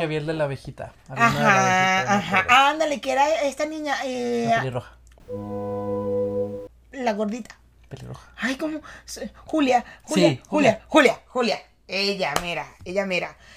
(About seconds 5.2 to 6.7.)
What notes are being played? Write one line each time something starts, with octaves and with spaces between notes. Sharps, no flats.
G#2 B4